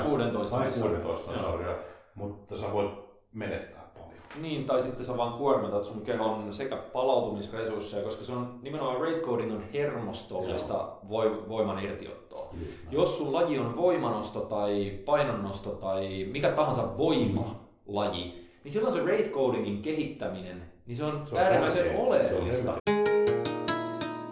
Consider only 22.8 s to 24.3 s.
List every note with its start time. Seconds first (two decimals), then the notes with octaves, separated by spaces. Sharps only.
22.87 G#3
23.06 A#4
23.27 A#2
23.45 D#4
23.68 E4
24.01 D#4